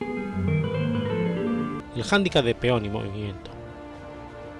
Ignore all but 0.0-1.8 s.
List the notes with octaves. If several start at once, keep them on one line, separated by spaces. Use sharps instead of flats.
B3 G#4
G3
F#2
D#3 A#4
G#2 B4
C5
A#3
G#2 B4
A#4
F3 A4
D4 G#4
G4
A#3
G4
D3